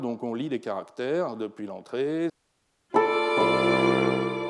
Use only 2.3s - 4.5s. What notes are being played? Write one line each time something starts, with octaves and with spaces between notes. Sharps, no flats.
F4 A4 D5 B5 D6
C2 B5 E6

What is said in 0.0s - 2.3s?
Donc, on lit des caractères depuis l'entrée.